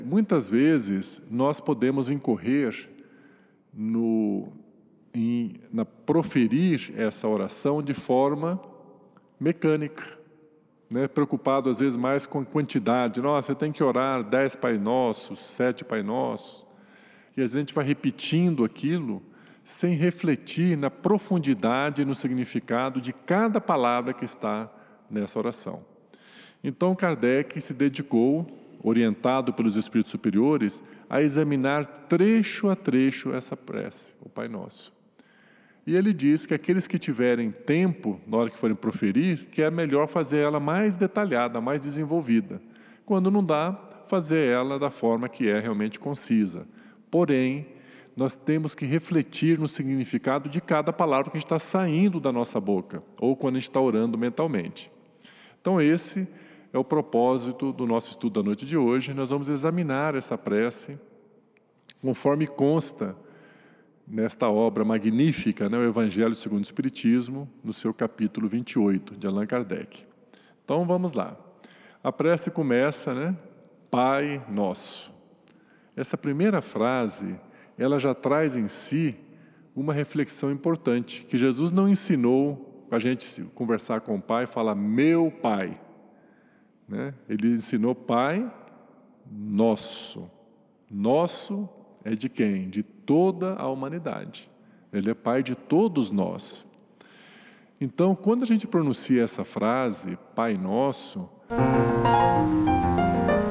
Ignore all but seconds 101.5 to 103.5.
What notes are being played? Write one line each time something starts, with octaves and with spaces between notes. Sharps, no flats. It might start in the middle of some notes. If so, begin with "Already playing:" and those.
Already playing: A#3
C3
A#2
A#2
A#3 A#5
G#5
F3 A#5
G#2
G#2
F2 G5
F2
G3 F5
A#3
G#3 D5